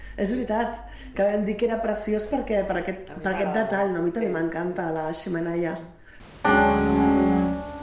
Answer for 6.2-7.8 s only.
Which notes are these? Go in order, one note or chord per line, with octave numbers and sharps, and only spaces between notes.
D2 F#3 G#3 C#4 D4 G5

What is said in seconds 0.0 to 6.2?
és veritat, que vam dir que era preciós perquè, per, aquest, per aquest detall, no? a mi també Sí. m'encanta les ximeneies.